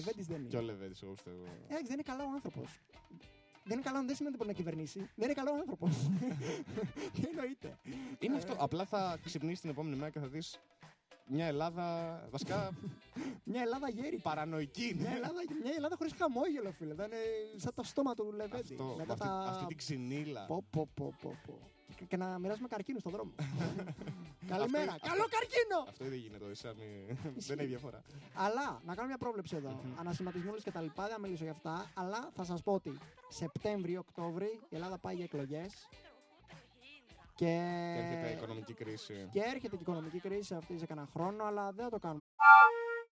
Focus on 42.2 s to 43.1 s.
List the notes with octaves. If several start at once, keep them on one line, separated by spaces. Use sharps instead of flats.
G5 A5 D6 F6
A#4